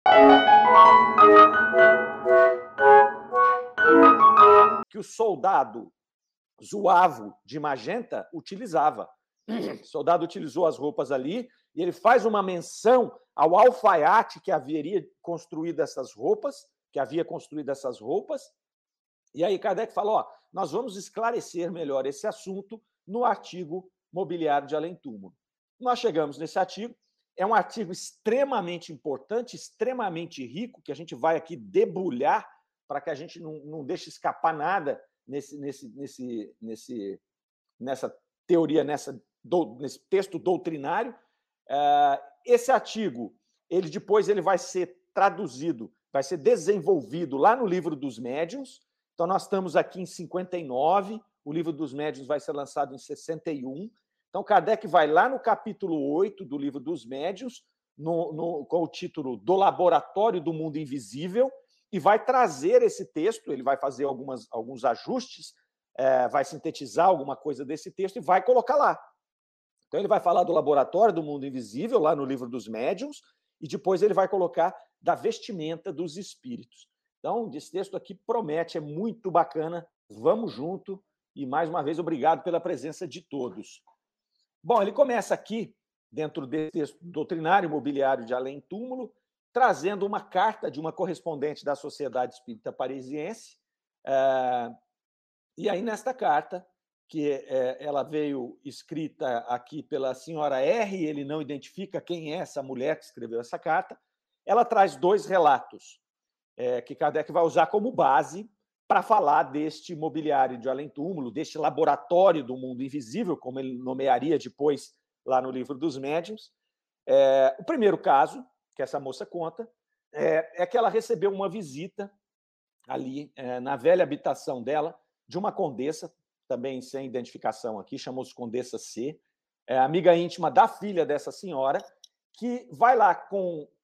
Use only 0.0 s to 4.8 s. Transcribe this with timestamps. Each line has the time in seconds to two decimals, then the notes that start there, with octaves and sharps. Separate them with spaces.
0.06 F#5
0.11 C#4 G#4 D#5 E5 G#5
0.29 F#5
0.47 G#5
0.64 B4 E5 A#5 B5
0.74 C#6
0.85 B5
1.18 D#4 G#4 D#5 F#5 D#6
1.36 D#6
1.53 F#6
1.71 F#4 B4 E5
1.78 F#6
2.24 F#4 B4 E5
2.78 G#4 C#5 G#5 B5 F#6
3.31 B4 F#5 C#6
3.78 F#6
3.85 C#4 E4 A#4 E6
4.03 D#6
4.20 C#6
4.37 G#4 D#5 F#5 B5 D#6
4.47 E6
4.56 D#6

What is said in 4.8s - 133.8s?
que o soldado zoavo de magenta utilizava. O soldado utilizou as roupas ali e ele faz uma menção ao alfaiate que haveria construído essas roupas, que havia construído essas roupas. E aí Kardec falou: ó, nós vamos esclarecer melhor esse assunto no artigo Mobiliário de Além Túmulo. Nós chegamos nesse artigo, é um artigo extremamente importante, extremamente rico, que a gente vai aqui debulhar para que a gente não, não deixe escapar nada nesse, nesse, nesse, nesse, nessa teoria, nessa, do, nesse texto doutrinário. Uh, esse artigo, ele depois ele vai ser traduzido, vai ser desenvolvido lá no livro dos médiuns. Então, nós estamos aqui em 59, o livro dos médiuns vai ser lançado em 61. Então, Kardec vai lá no capítulo 8 do livro dos médiuns, no, no, com o título Do Laboratório do Mundo Invisível, e vai trazer esse texto, ele vai fazer algumas, alguns ajustes, é, vai sintetizar alguma coisa desse texto e vai colocar lá. Então, ele vai falar do Laboratório do Mundo Invisível, lá no livro dos médiuns, e depois ele vai colocar da vestimenta dos espíritos. Então, esse texto aqui promete, é muito bacana. Vamos junto. E mais uma vez, obrigado pela presença de todos. Bom, ele começa aqui, dentro desse texto doutrinário imobiliário de Além Túmulo, trazendo uma carta de uma correspondente da Sociedade Espírita Parisiense. Eh, e aí, nesta carta, que eh, ela veio escrita aqui pela senhora R, ele não identifica quem é essa mulher que escreveu essa carta, ela traz dois relatos eh, que Kardec vai usar como base para falar deste mobiliário de além-túmulo, deste laboratório do mundo invisível, como ele nomearia depois lá no livro dos médiuns. É, o primeiro caso que essa moça conta é, é que ela recebeu uma visita ali é, na velha habitação dela de uma condessa, também sem identificação aqui, chamou-se Condessa C, é, amiga íntima da filha dessa senhora, que vai lá com